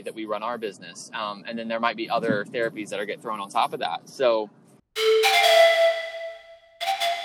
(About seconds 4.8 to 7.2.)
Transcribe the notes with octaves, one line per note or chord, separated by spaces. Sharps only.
A4
G5
F5
E5
F5
G5
F5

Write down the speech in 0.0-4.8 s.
that we run our business. Um, and then there might be other therapies that are get thrown on top of that. So